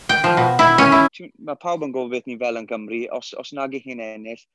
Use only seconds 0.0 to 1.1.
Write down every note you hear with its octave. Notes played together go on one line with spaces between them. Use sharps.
G5
F3
B2
E4
C#4
E4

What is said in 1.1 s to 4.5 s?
mae pawb yn gofod beth ni fel yn Cymru, os, os nag i chi'n ennill,